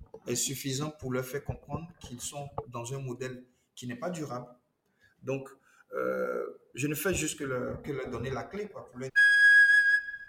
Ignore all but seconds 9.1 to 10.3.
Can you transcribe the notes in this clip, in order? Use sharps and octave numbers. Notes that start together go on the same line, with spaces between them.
G#6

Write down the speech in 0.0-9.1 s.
est suffisant pour leur faire comprendre qu'ils sont dans un modèle qui n'est pas durable. Donc, euh, je ne fais juste que leur, que leur donner la clé, quoi, pour leur